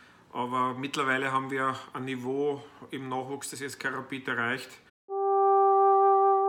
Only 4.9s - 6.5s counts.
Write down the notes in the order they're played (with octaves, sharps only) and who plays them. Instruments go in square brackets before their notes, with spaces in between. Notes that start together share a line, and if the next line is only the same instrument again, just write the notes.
[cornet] G4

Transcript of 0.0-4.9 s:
aber mittlerweile haben wir ein Niveau im Nachwuchs des SK Rapid erreicht